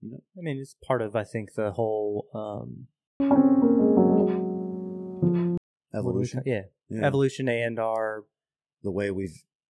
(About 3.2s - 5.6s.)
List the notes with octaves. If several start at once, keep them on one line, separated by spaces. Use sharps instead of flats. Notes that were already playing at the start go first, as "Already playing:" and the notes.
Already playing: C#4
C#4
C4
A#3
G#3
F#3
G#3
F#3
F3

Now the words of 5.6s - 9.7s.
what do we evolution. yeah, Yeah. evolution and our the way we've